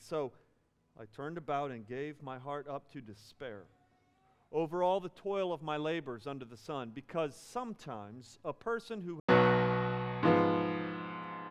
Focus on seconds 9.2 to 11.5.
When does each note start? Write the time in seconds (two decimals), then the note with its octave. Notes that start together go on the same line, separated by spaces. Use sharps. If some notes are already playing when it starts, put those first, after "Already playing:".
9.28 B1 B2 F#3 B3 F#4
10.23 G#2 F3 B3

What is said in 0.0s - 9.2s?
So I turned about and gave my heart up to despair over all the toil of my labors under the sun, because sometimes a person who